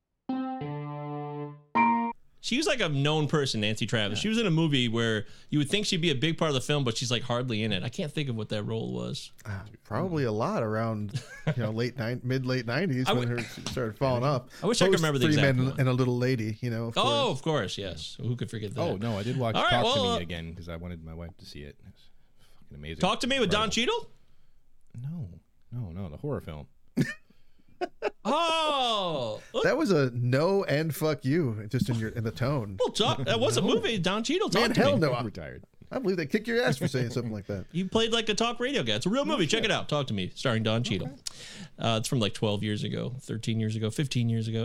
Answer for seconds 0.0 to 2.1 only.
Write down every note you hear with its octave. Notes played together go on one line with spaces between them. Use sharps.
C4
D3
A#3 A#5 C6 D7